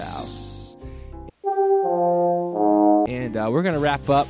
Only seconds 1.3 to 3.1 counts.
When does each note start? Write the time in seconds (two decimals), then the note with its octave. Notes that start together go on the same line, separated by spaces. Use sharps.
1.45 G4
1.85 F3
2.53 G#2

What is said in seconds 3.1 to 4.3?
And uh, we're going to wrap up.